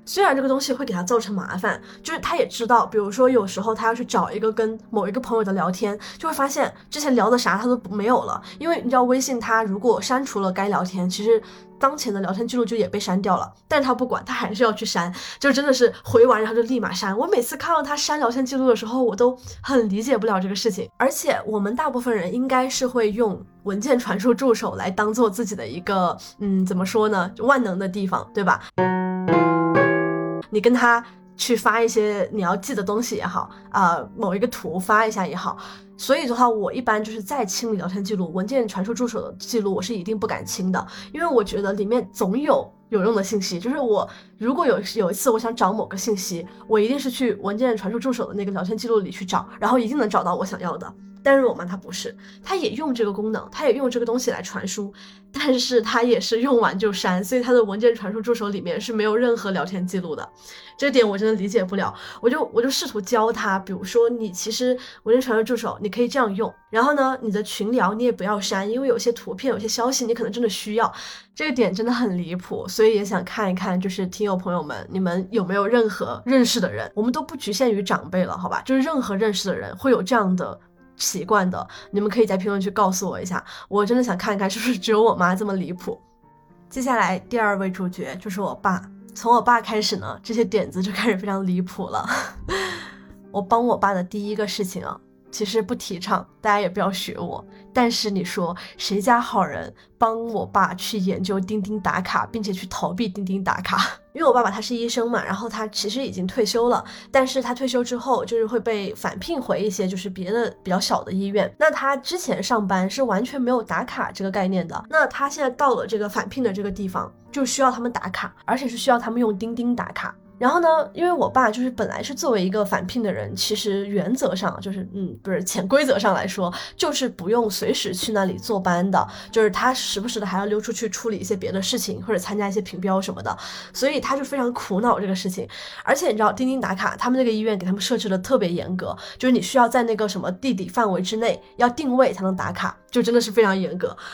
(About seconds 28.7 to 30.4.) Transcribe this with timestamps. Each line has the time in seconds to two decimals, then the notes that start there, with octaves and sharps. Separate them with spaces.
28.78 F#3
29.28 E3 F4
29.75 G4 C#5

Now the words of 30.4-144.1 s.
你跟他去发一些你要记的东西也好，啊，某一个图发一下也好。所以的话，我一般就是再清理聊天记录、文件传输助手的记录，我是一定不敢清的，因为我觉得里面总有有用的信息。就是我如果有有一次我想找某个信息，我一定是去文件传输助手的那个聊天记录里去找，然后一定能找到我想要的。但是我妈她不是，她也用这个功能，她也用这个东西来传输，但是她也是用完就删，所以她的文件传输助手里面是没有任何聊天记录的。这点我真的理解不了，我就我就试图教她，比如说你其实文件传输助手你可以这样用，然后呢，你的群聊你也不要删，因为有些图片、有些消息你可能真的需要。这个点真的很离谱，所以也想看一看，就是听友朋友们，你们有没有任何认识的人？我们都不局限于长辈了，好吧？就是任何认识的人会有这样的。习惯的，你们可以在评论区告诉我一下，我真的想看一看是不是只有我妈这么离谱。接下来第二位主角就是我爸，从我爸开始呢，这些点子就开始非常离谱了。我帮我爸的第一个事情啊。其实不提倡，大家也不要学我。但是你说谁家好人帮我爸去研究钉钉打卡，并且去逃避钉钉打卡？因为我爸爸他是医生嘛，然后他其实已经退休了，但是他退休之后就是会被返聘回一些就是别的比较小的医院。那他之前上班是完全没有打卡这个概念的，那他现在到了这个返聘的这个地方，就需要他们打卡，而且是需要他们用钉钉打卡。然后呢，因为我爸就是本来是作为一个返聘的人，其实原则上就是，嗯，不是潜规则上来说，就是不用随时去那里坐班的，就是他时不时的还要溜出去处理一些别的事情，或者参加一些评标什么的，所以他就非常苦恼这个事情。而且你知道，钉钉打卡，他们那个医院给他们设置的特别严格，就是你需要在那个什么地理范围之内要定位才能打卡，就真的是非常严格。